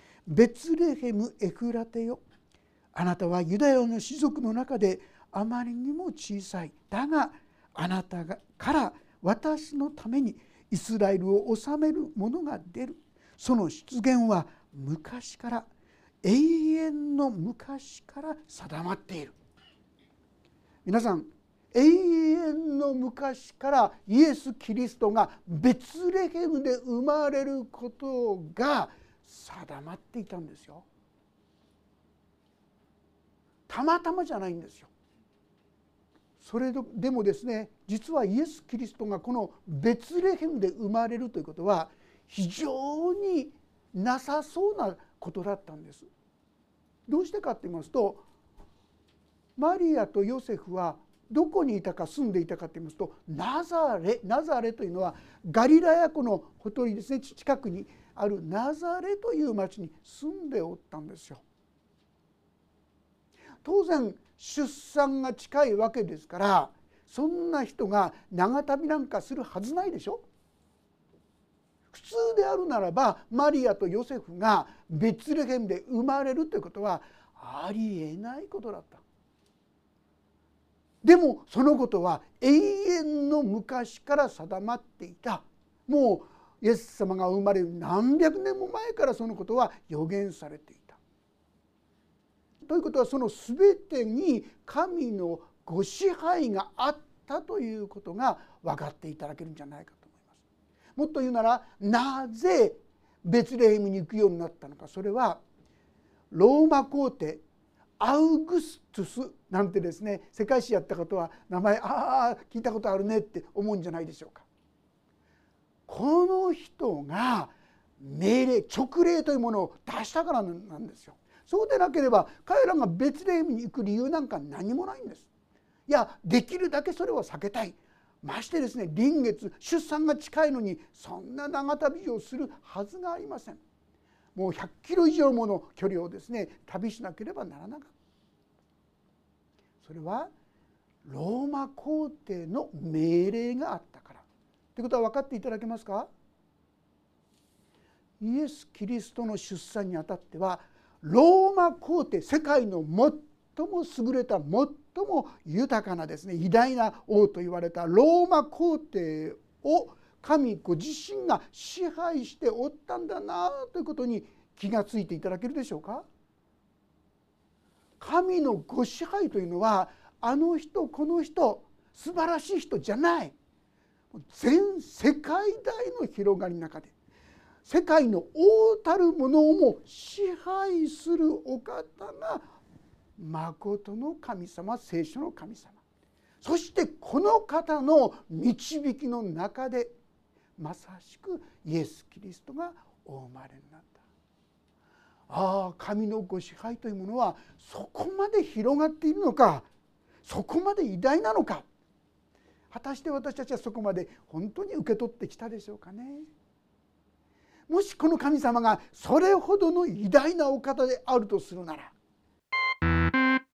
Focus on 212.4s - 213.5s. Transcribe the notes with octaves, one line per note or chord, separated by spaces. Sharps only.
C6
E2
C4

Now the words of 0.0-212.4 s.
ベツレヘム・エフラテよ。あなたはユダヤの士族の中であまりにも小さい。だがあなたがから私のためにイスラエルを治める者が出る。その出現は昔から永遠の昔から定まっている。皆さん永遠の昔からイエス・キリストがベツレヘムで生まれることが定まっていたんですよ。たまたまじゃないんですよ。それでもですね実はイエス・キリストがこのベツレヘムで生まれるということは非常になさそうなことだったんです。どうしてかって言いますとマリアとヨセフはどこにいたか住んでいたかと言いますとナザレナザレというのはガリラヤ湖のほとりですね近くにあるナザレという町に住んでおったんですよ。当然出産が近いわけですからそんな人が長旅なんかするはずないでしょ普通であるならばマリアとヨセフがベツレヘムで生まれるということはありえないことだった。でもそのことは永遠の昔から定まっていたもうイエス様が生まれる何百年も前からそのことは予言されていた。ということはその全てに神のご支配があったということが分かっていただけるんじゃないかと思います。もっと言うならなぜベツレヘムに行くようになったのかそれはローマ皇帝アウグストゥスなんてですね世界史やった方は名前ああ聞いたことあるねって思うんじゃないでしょうか。この人が命令勅令というものを出したからなんですよ。そうでなければ彼らが別レに行く理由なんか何もないんです。いやできるだけそれを避けたいましてですね臨月出産が近いのにそんな長旅をするはずがありません。もう100キロ以上もの距離をですね旅しなければならなかった。それはローマ皇帝の命令があったから。ということは分かっていただけますか？イエス・キリストの出産にあたってはローマ皇帝世界の最も優れた最も豊かなですね偉大な王と言われたローマ皇帝を神ご自身が支配しておったんだなということに気がついていただけるでしょうか？神のご支配というのはあの人この人素晴らしい人じゃない。全世界大の広がりの中で世界の大たるものをも支配するお方がまことの神様聖書の神様。そしてこの方の導きの中でまさしくイエス・キリストがお生まれになったああ神のご支配というものはそこまで広がっているのかそこまで偉大なのか果たして私たちはそこまで本当に受け取ってきたでしょうかね。もしこの神様がそれほどの偉大なお方であるとするなら